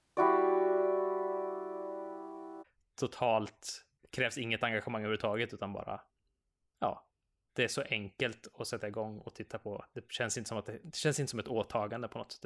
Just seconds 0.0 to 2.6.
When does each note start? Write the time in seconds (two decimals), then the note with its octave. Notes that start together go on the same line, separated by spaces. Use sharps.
0.17 G3 E4 F#4 D5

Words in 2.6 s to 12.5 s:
totalt, krävs inget engagemang överhuvudtaget utan bara, ja, det är så enkelt att sätta igång och titta på. Det känns inte som, att det, det känns inte som ett åtagande på något sätt